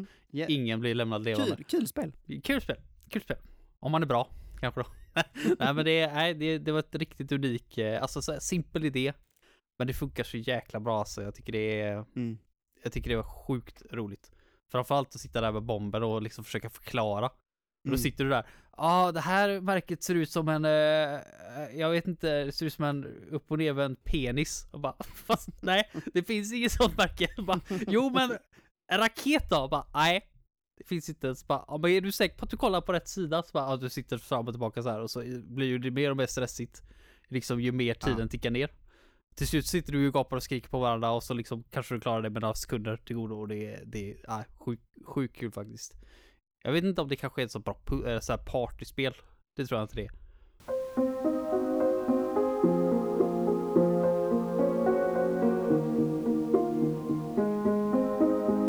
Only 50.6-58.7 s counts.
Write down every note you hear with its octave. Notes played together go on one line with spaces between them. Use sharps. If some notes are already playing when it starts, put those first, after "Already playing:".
C5
C4
D#4
F#4
C5
C4
G#4
F3
A#3
F4
G#4
F3
C5
A#3
C#4
F#4
C5
A#3
D#3
D#3
A#3
F4
D#3
D#3
G#3
G#3
C4
D#4
G#3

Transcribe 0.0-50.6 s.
yeah. Ingen blir lämnad levande. Kul, kul spel. Kul spel, kul spel. Om man är bra, kanske då. nej men det, nej, det, det var ett riktigt unik, eh, alltså så simpel idé. Men det funkar så jäkla bra alltså. Jag tycker det är, mm. jag tycker det var sjukt roligt. Framförallt att sitta där med bomber och liksom försöka förklara. Mm. Då sitter du där, ja ah, det här märket ser ut som en, eh, jag vet inte, det ser ut som en upp och nervänd penis. Och bara, fast nej, det finns inget sånt märke. Bara, jo men, en raket då? Bara, nej. Det finns inte ens bara, ja, men är du säker på att du kollar på rätt sida? Så bara, ja, du sitter fram och tillbaka så här och så blir det mer och mer stressigt. Liksom ju mer tiden ja. tickar ner till slut sitter du och gapar och skriker på varandra och så liksom kanske du klarar det med några sekunder till godo och det är, det är sjukt sjuk kul faktiskt. Jag vet inte om det kanske är ett så bra så här partyspel. Det tror jag inte det är.